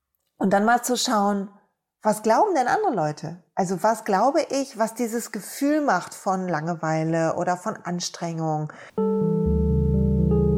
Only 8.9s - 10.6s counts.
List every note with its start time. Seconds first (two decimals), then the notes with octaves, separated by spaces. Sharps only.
8.98 G3 A4
9.21 E3
9.46 D2
9.70 C#3
9.94 G3
10.19 E3
10.31 G#4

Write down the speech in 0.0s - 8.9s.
Und dann mal zu schauen, was glauben denn andere Leute? Also was glaube ich, was dieses Gefühl macht von Langeweile oder von Anstrengung?